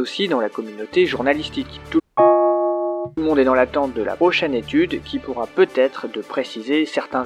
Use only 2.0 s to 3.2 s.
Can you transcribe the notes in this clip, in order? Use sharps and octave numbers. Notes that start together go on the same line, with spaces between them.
F4 D#5 G#5 C#6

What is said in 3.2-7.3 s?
le monde est dans l'attente de la prochaine étude qui pourra peut-être de préciser certains